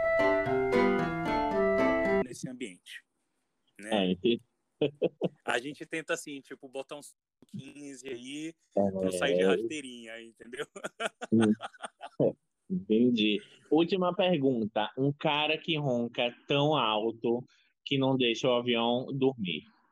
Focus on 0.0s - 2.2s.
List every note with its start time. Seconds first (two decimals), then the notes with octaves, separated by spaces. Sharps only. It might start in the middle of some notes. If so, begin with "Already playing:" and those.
Already playing: E5
0.19 D4 G4 C5
0.45 C3 F5
0.72 G3 B3 F4 B4
0.99 E3
1.25 A3 D4
1.51 G3 E5
1.78 C4 E4 A4 D5
2.05 G3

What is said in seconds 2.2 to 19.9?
nesse ambiente. Né? É, a gente tenta assim, tipo, botar uns 15 aí, é, não sair de rasteirinha, entendeu? Entendi. Última pergunta. Um cara que ronca tão alto que não deixa o avião dormir.